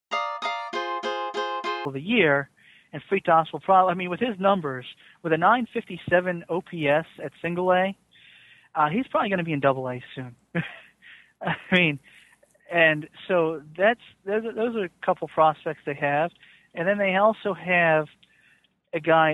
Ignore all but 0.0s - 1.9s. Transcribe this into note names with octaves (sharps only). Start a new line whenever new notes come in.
D5 F5 A#5 D#6
D5 F5 A#5 D#6
F4 G#4 C5
F4 G#4 C5
F4 G#4 C5
F4 G#4 C5